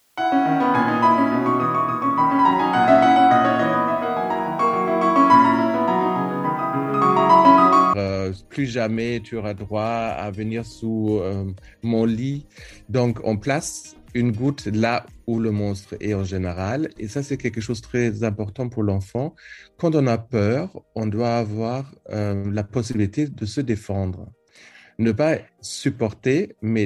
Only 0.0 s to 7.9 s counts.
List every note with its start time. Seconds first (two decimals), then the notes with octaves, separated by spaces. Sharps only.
0.17 E4 F#5
0.32 C#4
0.45 D#3
0.60 B3
0.74 A#2 G#5
0.88 D#4
1.02 E4 B5
1.17 C#4
1.32 B2
1.46 D#4 C#6
1.60 E3 D#6
1.74 E4 C#6
1.88 A#2 D#6
2.02 C#4 C#6
2.17 D#3 B5
2.31 C#4
2.39 B5
2.45 F#3 A#5
2.59 D#4 G#5
2.73 A#2 F#5
2.88 C#4 E5
3.02 E4 F#5
3.16 C#4 F#5
3.30 A#2 D#5
3.45 D#4 C#5
3.59 E3 D#5
3.73 B3 D#5
3.88 D#4 E5
4.02 A#3 F#5
4.17 F#3 G#5
4.30 E4 A#5
4.46 D#3
4.59 A#3 C#6
4.73 F#3
4.87 E4
5.01 E4 C#6
5.16 C#4 C#6
5.30 A#2 B5
5.44 E4 A#5
5.58 E4
5.74 B3
5.88 F#3 A#5
6.01 D#4
6.15 C#3 G#5
6.31 B3
6.44 D#3 B5
6.59 E4 D#6
6.73 C#3
6.88 G#3
6.94 D#6
7.01 F#3 C#6
7.16 E4 A#5
7.29 E4 B5
7.45 C#4 B5
7.58 F#3 D#6
7.73 D#4 C#6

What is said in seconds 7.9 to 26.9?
euh, plus jamais tu auras droit à venir sous euh, mon lit. Donc, on place une goutte là où le monstre est en général. Et ça, c'est quelque chose de très important pour l'enfant. Quand on a peur, on doit avoir la possibilité de se défendre ne pas supporter, mais